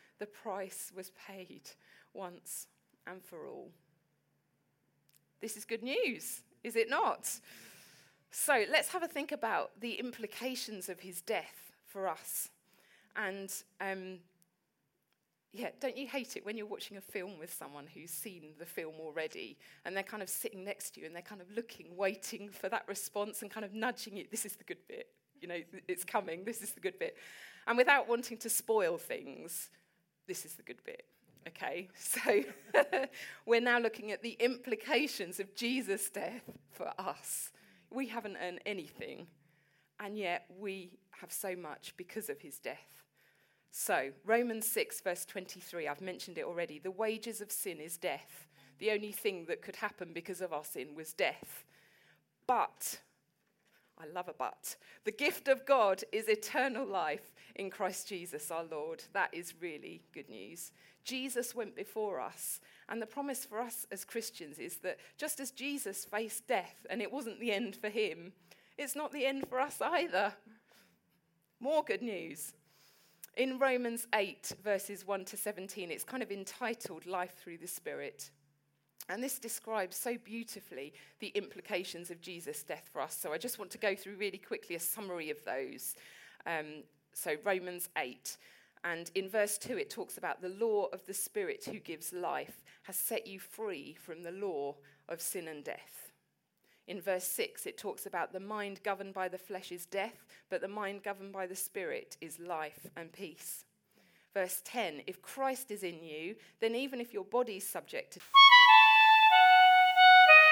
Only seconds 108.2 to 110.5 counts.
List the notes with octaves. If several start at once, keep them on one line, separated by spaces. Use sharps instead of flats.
C#6
B5
A5
F#5
F#5
D#5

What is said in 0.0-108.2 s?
The price was paid once and for all. This is good news, is it not? So let's have a think about the implications of his death for us. And um, yeah, don't you hate it when you're watching a film with someone who's seen the film already and they're kind of sitting next to you and they're kind of looking, waiting for that response and kind of nudging you, this is the good bit, you know, it's coming, this is the good bit. And without wanting to spoil things, this is the good bit. Okay, so we're now looking at the implications of Jesus' death for us. We haven't earned anything, and yet we have so much because of his death. So, Romans 6, verse 23, I've mentioned it already. The wages of sin is death. The only thing that could happen because of our sin was death. But, I love a but, the gift of God is eternal life in Christ Jesus our Lord. That is really good news. Jesus went before us, and the promise for us as Christians is that just as Jesus faced death and it wasn't the end for him, it's not the end for us either. More good news. In Romans 8, verses 1 to 17, it's kind of entitled Life Through the Spirit. And this describes so beautifully the implications of Jesus' death for us. So I just want to go through really quickly a summary of those. Um, so, Romans 8. And in verse 2, it talks about the law of the Spirit who gives life has set you free from the law of sin and death. In verse 6, it talks about the mind governed by the flesh is death, but the mind governed by the spirit is life and peace. Verse 10 If Christ is in you, then even if your body is subject to